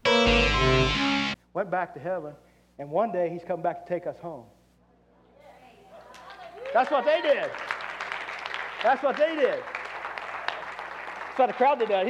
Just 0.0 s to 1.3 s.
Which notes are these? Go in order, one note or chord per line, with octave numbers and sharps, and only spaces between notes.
A#3 E4 A#4 B4 C#5
G#1 D3
C3 C6
C#2 C#4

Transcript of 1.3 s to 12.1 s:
went back to heaven, and one day he's coming back to take us home. That's what they did. That's what they did. That's why the crowd did that.